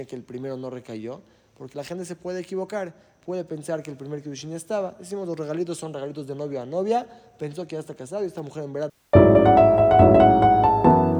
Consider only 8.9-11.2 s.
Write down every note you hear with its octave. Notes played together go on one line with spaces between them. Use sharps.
A1 G#2 F#3 C#4 E4 D5
D5
F#5
E5
E5
F#5
A1 G#2 F#3 C#4 E4 E5
E5
F#5
F#5
A5
F#2 E3 B3 E4 A5